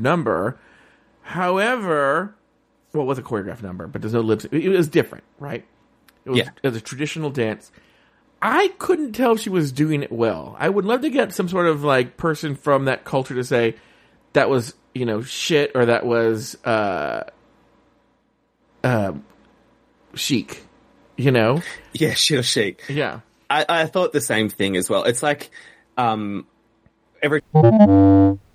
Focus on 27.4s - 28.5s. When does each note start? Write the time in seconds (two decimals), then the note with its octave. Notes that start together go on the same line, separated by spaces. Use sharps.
27.55 D#3
27.63 A#2
27.71 A3
27.79 G#3
27.87 G2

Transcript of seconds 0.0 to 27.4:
number. However, what was a choreographed number? But there's no lip sync. It was different, right? It was, Yeah. it was a traditional dance. I couldn't tell if she was doing it well. I would love to get some sort of like person from that culture to say that was, you know, shit or that was uh uh chic. You know? Yeah, sure, chic. Yeah. I, I thought the same thing as well. It's like, um, every